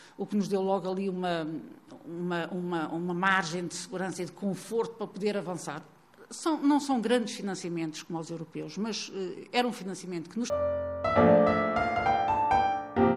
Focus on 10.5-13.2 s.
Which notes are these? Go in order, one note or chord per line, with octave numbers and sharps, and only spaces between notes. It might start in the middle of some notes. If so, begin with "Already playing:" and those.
Already playing: F1 D5
E5
A#1 A#2 F3 A3 D5
E5
F5
F5
G5
A5
G5
C3 F3 A#3 G4